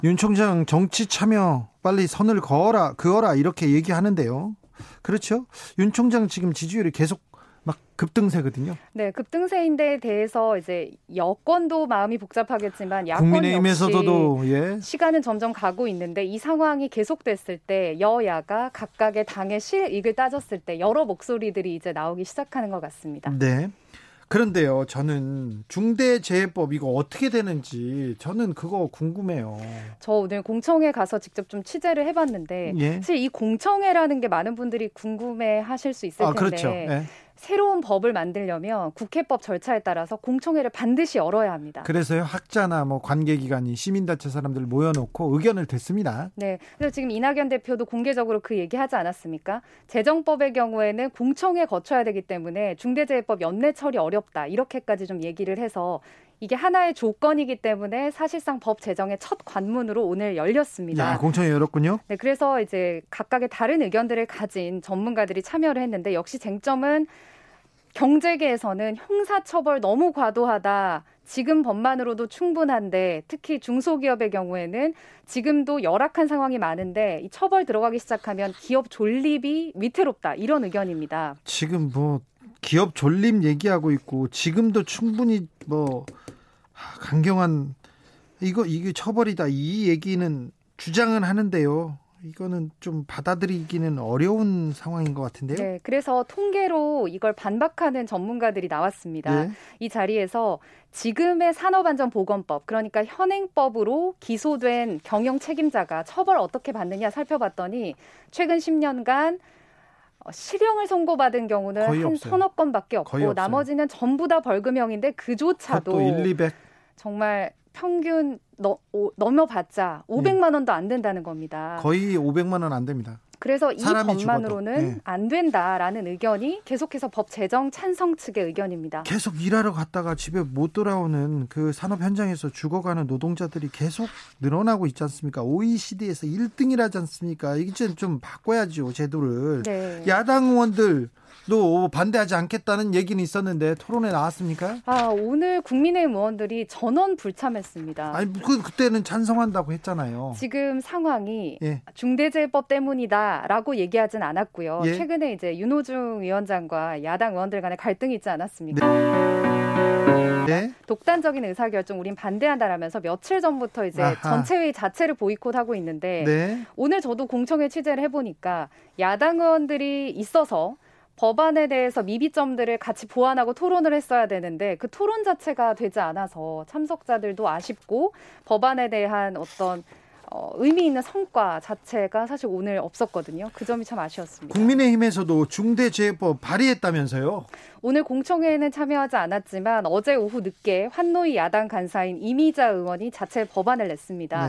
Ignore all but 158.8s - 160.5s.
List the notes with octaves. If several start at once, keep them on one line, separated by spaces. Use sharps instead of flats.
B2 D4 D5
F#3
B2
F#3
C#3